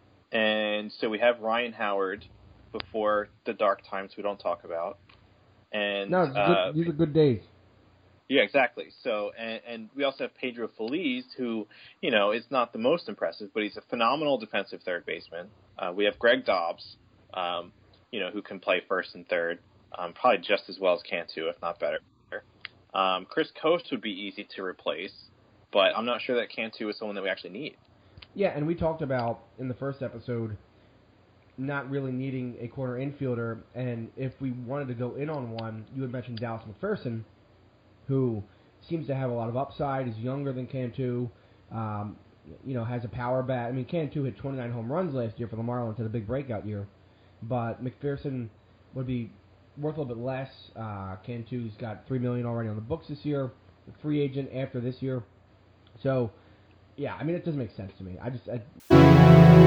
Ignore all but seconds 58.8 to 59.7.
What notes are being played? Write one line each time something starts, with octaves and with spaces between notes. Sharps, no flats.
F2 C#3 E3 E4 F#4